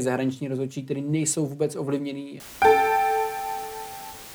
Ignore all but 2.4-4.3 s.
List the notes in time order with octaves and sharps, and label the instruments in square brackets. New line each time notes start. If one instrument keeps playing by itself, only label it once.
[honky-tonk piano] A4 G5